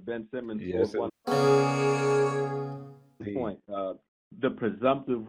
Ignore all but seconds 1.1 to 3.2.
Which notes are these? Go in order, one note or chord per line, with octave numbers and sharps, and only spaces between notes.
C#3 A#3 B3 D4 G#4 C#5